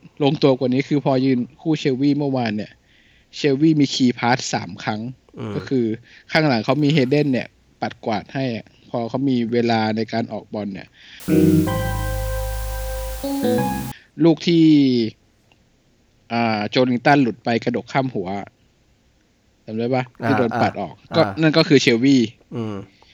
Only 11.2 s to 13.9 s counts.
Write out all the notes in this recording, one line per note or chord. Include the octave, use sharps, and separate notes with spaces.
F#2 D#3 E3 F#3
G#1 C5 G5 B5 G6
C#4
A2 B3
C2 G#5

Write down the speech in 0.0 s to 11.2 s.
ลงตัวกว่านี้คือพอยืนคู่เชลวีเมื่อวานเนี่ยเชลวีมีคีย์พาสสามครั้งก็คือข้างหลังเขามีเฮเดนเนี่ยปัดกวาดให้อะพอเขามีเวลาในการออกบอลเนี่ย